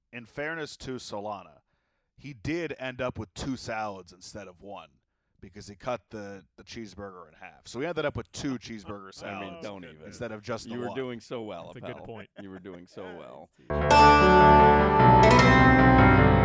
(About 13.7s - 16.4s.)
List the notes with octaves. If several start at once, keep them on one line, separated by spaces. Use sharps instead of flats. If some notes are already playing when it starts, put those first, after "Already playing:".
Already playing: D2
D2
D4
D3
F#3
D2
D3
G3
B1
G3 A3
B3
B1 C4
B1
B1
G2
D3